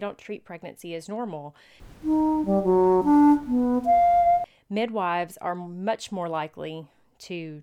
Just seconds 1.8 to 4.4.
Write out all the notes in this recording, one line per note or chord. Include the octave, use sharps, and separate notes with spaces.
D#4
G3
F#3
D4
B3
F5